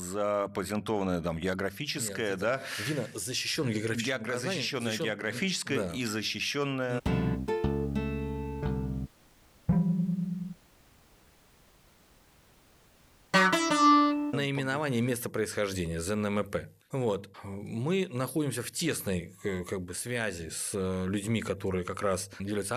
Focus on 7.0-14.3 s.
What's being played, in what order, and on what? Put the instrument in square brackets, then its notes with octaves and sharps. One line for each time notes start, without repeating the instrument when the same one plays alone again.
[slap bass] C2 [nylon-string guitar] B2 D3 F3
[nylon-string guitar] F4 A4
[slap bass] C#2
[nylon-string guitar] A3
[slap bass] C2 D3
[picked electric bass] E3 F3 G3
[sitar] F#3
E4
D4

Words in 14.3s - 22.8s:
Наименование места происхождения ЗНМП. Вот. Мы находимся в тесной э, как бы, связи с э, людьми, которые как раз являются